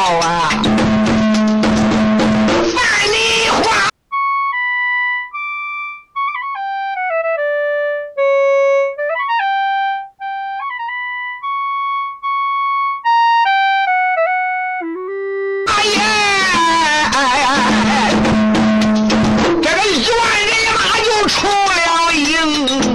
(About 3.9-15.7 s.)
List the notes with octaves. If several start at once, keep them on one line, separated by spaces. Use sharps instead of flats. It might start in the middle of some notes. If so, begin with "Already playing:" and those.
C#6
B5
D6
C#6
D6
B5
C#6
G5
F#5
E5
E5
D5
C#5
D5
E5
B5
C#6
A#5
G5
G5
C#6
B5
A#5
B5
C#6
C#6
A#5
G5
F#5
E5
F#5
E4
F#4
G4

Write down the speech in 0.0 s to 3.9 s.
啊！范梨花